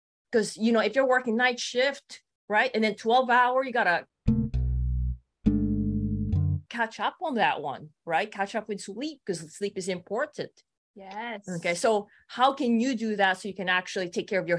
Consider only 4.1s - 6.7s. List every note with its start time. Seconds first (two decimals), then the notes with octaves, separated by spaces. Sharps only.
4.28 D1 C3 A3 A#3
4.54 B1
5.46 G1 G#3 A3 D4
6.32 F#2 D3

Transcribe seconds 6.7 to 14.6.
catch up on that one, right? Catch up with sleep because sleep is important. Yes. Okay, so how can you do that so you can actually take care of your